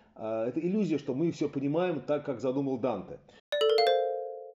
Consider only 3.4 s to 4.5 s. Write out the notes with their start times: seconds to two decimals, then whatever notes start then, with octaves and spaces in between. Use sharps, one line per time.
3.52 D5
3.61 A4
3.70 A#4
3.78 F5
3.87 C5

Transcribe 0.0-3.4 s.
это иллюзия, что мы все понимаем так, как задумал Данте.